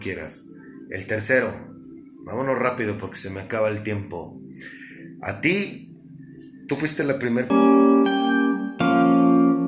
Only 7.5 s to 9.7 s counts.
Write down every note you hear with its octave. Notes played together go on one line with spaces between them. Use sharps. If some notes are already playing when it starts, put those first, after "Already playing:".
Already playing: G3 A#3 C#4
G5
F3 A#3 C#4 F5